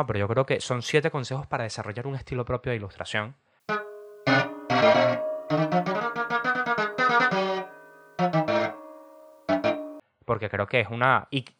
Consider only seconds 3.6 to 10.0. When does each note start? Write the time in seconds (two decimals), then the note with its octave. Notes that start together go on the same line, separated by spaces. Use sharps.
3.69 G#3
4.27 B2
4.70 A#2
4.82 G#2
4.94 A#2
5.50 D3
5.57 D#3
5.72 F3
5.86 F#3
5.95 G#3
6.01 A#3
6.16 A#3
6.30 A#3
6.44 B3
6.55 B3
6.66 A#3
6.78 G#3
6.98 B3
7.09 A#3
7.20 B3
7.31 F#3
8.19 F3
8.33 D#3
8.48 G#2
9.49 F#2
9.64 G#2